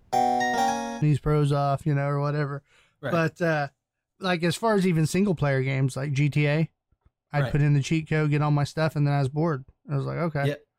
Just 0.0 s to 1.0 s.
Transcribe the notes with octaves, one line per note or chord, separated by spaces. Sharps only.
B2 G5
A#5
A#3 C#4 G5
G#5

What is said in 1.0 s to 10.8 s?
these pros off, you know, or whatever. Right. But uh, like as far as even single player games like GTA, I'd Right. put in the cheat code, get all my stuff, and then I was bored. I was like, okay, Yeah.